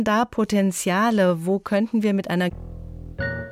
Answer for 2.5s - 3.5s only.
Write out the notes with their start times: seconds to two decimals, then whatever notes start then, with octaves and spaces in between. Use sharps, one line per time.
2.51 E1
3.19 E2 A#2 A#3 C#5 F#6 A#6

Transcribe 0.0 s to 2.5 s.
da Potenziale? Wo könnten wir mit einer